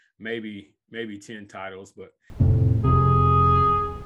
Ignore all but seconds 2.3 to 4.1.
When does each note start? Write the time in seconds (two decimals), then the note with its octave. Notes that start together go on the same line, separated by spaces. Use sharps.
2.40 F2 A2 C3
2.84 F2 C3 G#4